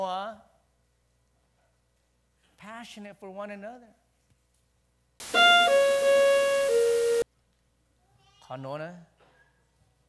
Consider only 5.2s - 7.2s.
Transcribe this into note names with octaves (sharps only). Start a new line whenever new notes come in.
F5
C#5
C#5
A#4